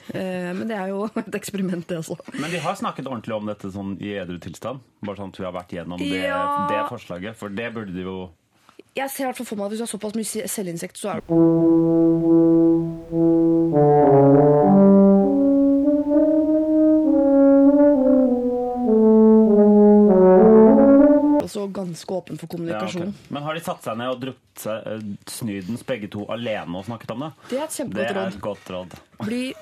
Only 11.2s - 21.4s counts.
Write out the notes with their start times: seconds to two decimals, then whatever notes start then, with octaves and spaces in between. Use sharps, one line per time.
11.30 E3
11.60 E3
12.22 E3
13.11 E3
13.72 D3
14.02 C#3
14.32 D3
14.63 G3
15.23 C#4
15.84 D4
16.14 D#4
16.44 D#4
17.05 C#4
17.66 D4
17.96 C4
18.25 B3
18.87 A3
19.47 G#3
20.08 F#3
20.38 A3
20.68 C#4
20.99 D4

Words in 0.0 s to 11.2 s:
Eh, Men det er jo et eksperiment, det også. Men de har snakket ordentlig om dette sånn i edru tilstand. Bare sånn at vi har vært gjennom det, Ja. det forslaget. For det burde de jo Jeg ser hvert fall for meg at Hvis du har såpass mye selvinnsikt, så er